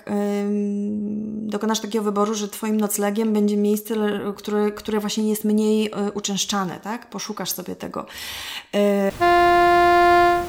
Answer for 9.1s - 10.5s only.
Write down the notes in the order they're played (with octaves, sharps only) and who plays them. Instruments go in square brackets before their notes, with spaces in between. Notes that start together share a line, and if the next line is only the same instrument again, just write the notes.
[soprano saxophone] F4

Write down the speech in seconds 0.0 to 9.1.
yy, dokonasz takiego wyboru, że twoim noclegiem będzie miejsce, które, które właśnie jest mniej yy, uczęszczane, tak? Poszukasz sobie tego. Yy,